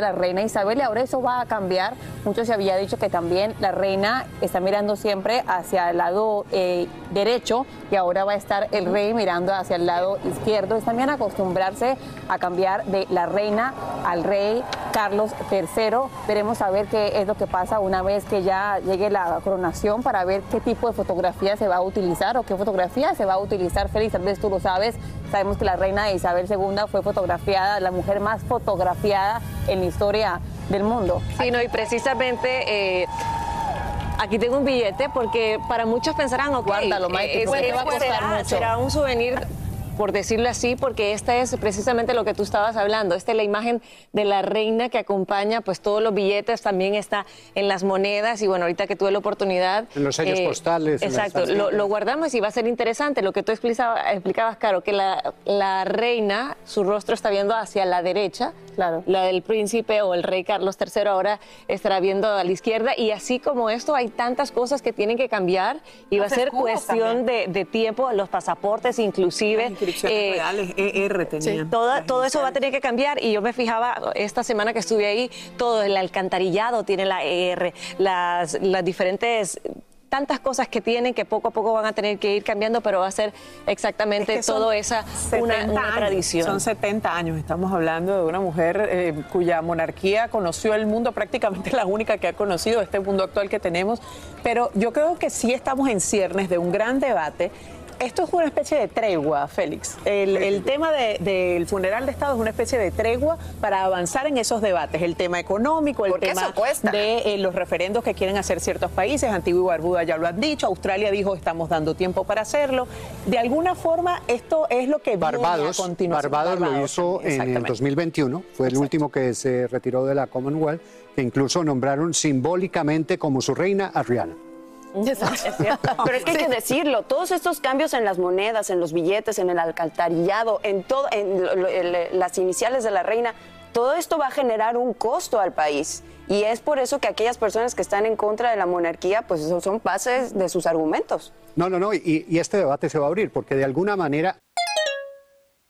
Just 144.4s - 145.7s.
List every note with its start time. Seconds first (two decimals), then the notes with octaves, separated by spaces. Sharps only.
144.57 F5
144.67 G#5
144.76 D#5
144.86 C#5